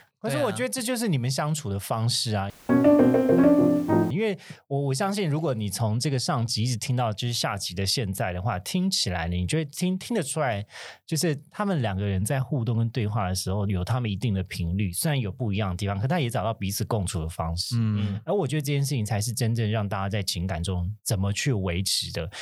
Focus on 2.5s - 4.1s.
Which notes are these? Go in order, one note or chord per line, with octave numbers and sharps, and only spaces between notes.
B2 C#4
D4
B2 C4
C4
C3 F3 C4
C#4
D4
C3 F3
A2 F3 D#4